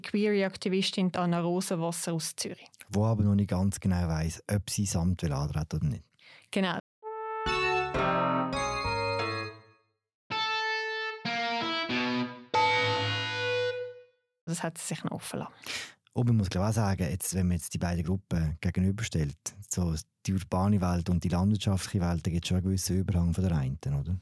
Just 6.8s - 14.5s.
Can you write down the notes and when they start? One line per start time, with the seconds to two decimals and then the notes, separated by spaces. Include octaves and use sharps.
7.04 A4
7.46 C#2 F#4 A5 E6
7.94 C3 F3 G3 A3 D#4
8.53 B1 G#3 C#4 D#6 C7
8.84 G#2 A#4
9.19 A2
10.31 A4
11.26 A#3
11.62 E4
11.90 B2
12.54 B4 A5